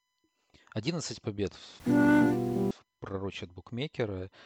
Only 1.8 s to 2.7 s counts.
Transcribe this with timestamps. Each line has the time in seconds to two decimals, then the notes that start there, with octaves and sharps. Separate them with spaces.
1.86 B2 G3 B3 D4 F4
2.21 B2 G3 B3 F4
2.56 G3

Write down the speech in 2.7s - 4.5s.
пророчат букмекеры.